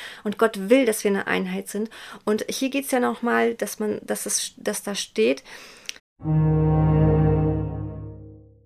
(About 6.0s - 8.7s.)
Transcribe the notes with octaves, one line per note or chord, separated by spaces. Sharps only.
C#2 G#2 D#3